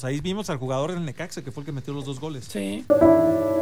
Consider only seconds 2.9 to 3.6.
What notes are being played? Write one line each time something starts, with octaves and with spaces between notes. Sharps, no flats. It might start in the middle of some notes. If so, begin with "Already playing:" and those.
Already playing: D4 C#5
E4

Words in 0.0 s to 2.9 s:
Ahí vimos al jugador del Necaxa, que fue el que metió los dos goles. Sí.